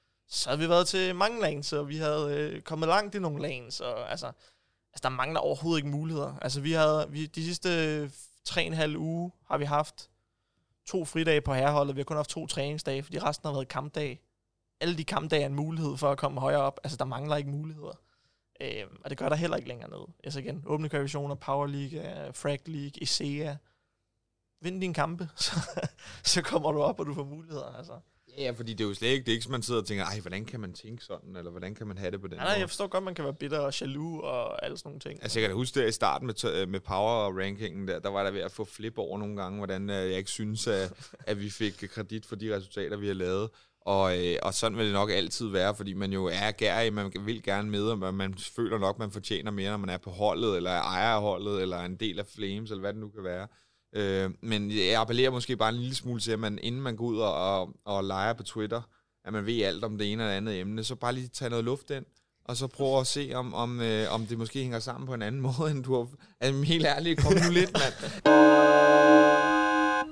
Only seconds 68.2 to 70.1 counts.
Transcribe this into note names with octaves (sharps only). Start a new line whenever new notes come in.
D3 D#4 C5 F#5 G#5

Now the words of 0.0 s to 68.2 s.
så havde vi været til mange lanes, og vi havde øh, kommet langt i nogle lanes, og altså, altså, der mangler overhovedet ikke muligheder. Altså, vi havde, vi, de sidste øh, tre og en halv uge har vi haft to fridage på herreholdet. Vi har kun haft to træningsdage, fordi resten har været kampdag. Alle de kampdage er en mulighed for at komme højere op. Altså, der mangler ikke muligheder. Øh, og det gør der heller ikke længere ned. Altså igen, åbne kvalifikationer, Power League, øh, Frag League, ISEA. Vind dine kampe, så, så kommer du op, og du får muligheder. Altså. Ja, fordi det er jo slet ikke, det er ikke, man sidder og tænker, ej, hvordan kan man tænke sådan, eller hvordan kan man have det på den Nej, nej, jeg forstår godt, man kan være bitter og jaloux og alle sådan nogle ting. Altså, jeg kan da huske det i starten med, med power-rankingen, der, der var der ved at få flip over nogle gange, hvordan øh, jeg ikke synes, at, at vi fik kredit for de resultater, vi har lavet. Og, øh, og sådan vil det nok altid være, fordi man jo er gærig, man vil gerne med, og man føler nok, man fortjener mere, når man er på holdet, eller er ejer af holdet, eller er en del af Flames, eller hvad det nu kan være. Øh, men jeg appellerer måske bare en lille smule til, at man, inden man går ud og, og, og leger på Twitter, at man ved alt om det ene eller andet emne, så bare lige tage noget luft ind, og så prøve at se, om, om, øh, om det måske hænger sammen på en anden måde, end du har... Altså, helt ærligt, kom nu lidt, mand.